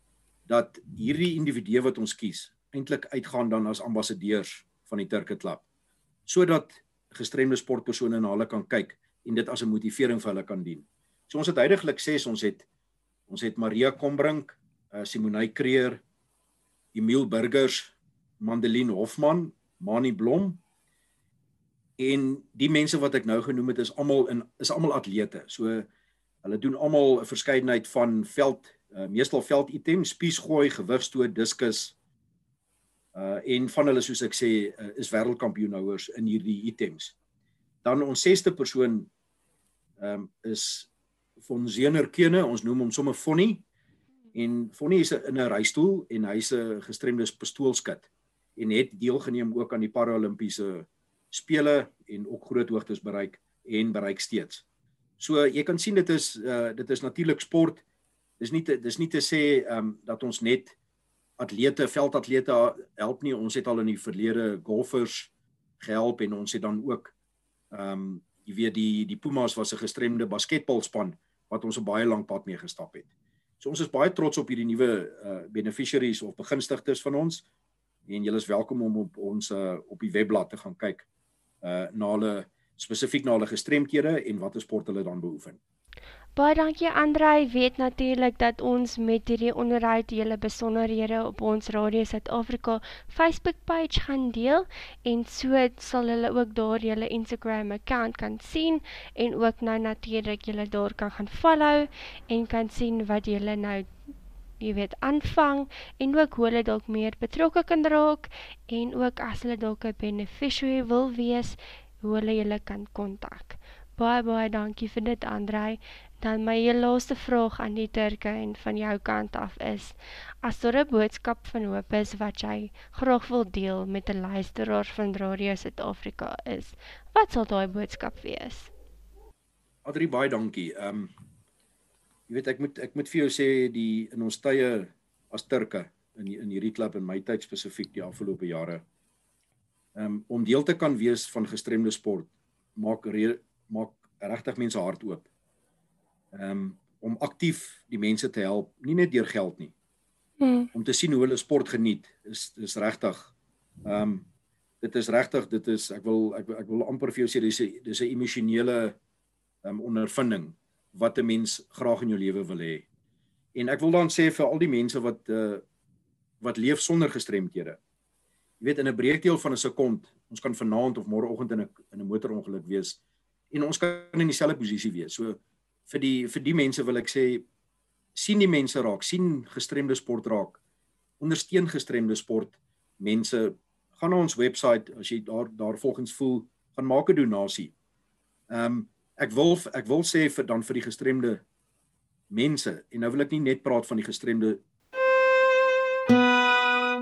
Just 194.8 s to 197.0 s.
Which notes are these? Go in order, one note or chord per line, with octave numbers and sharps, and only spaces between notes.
C5
B3 B4 D#6